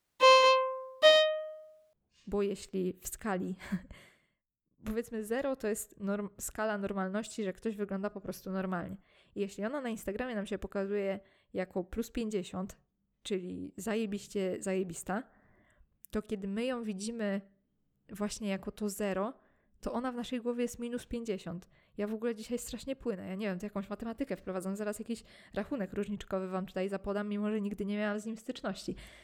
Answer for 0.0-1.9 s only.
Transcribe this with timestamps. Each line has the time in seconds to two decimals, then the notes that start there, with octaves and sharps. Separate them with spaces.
0.21 C5
1.03 D#5